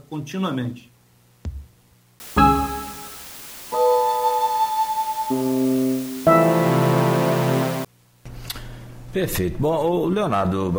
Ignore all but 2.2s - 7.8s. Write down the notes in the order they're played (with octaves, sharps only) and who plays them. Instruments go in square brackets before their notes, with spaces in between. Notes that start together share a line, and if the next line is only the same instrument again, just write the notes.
[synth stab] G#1 C#2 C#4 G#4 G#5 E6
[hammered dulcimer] B4 D#5 [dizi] A5
[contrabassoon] C3
[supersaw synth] C3 [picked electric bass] E3 [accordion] F3 G3 A3 [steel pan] E5